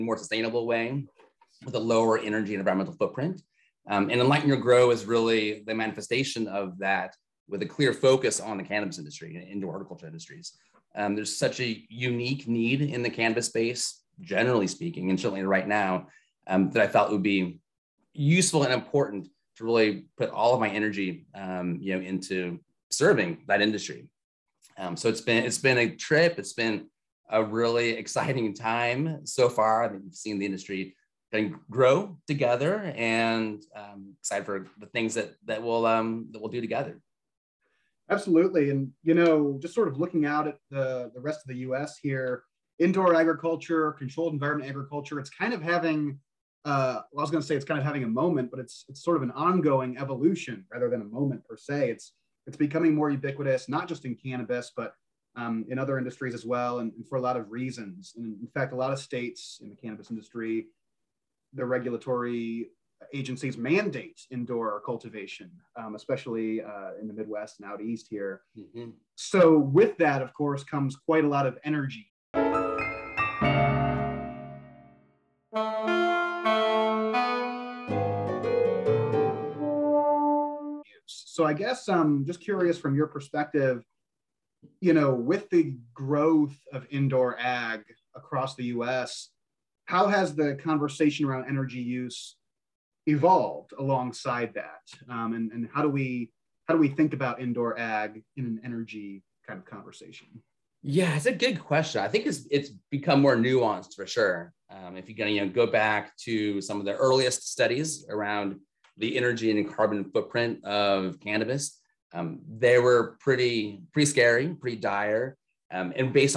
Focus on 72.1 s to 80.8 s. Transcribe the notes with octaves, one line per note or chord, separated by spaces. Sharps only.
C#4 E4 A4 A#4
D#6 E6
C7 D#7
D6 A#6 E7
C#2 B2 D4 F5 C#7 F7
A3
F4
A3
B3
G#2 D#3 B3 G#4 F5
F#4 D5
G#4 A#4 B4
F#3
A#2 D3 A4 D5
D3 D#3 G4
D4